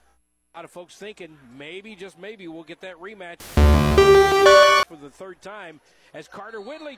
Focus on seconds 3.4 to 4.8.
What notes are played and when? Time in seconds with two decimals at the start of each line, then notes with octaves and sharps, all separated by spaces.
3.57 D2
3.98 G4
4.46 D5 C#6 F#6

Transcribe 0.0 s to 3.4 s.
A lot of folks thinking maybe, just maybe, we'll get that rematch